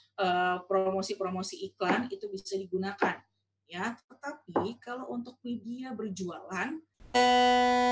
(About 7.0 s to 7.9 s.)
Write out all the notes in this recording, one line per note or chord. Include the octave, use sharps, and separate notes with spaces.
B3